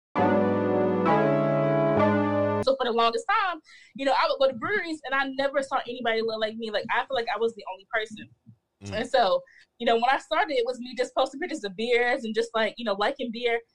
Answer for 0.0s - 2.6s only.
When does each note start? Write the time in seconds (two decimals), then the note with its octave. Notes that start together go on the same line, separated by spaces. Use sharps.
0.16 G#2 F#3 B3 D4
1.06 D3 G#3 C#4 E4
1.96 G#2 G#3 D4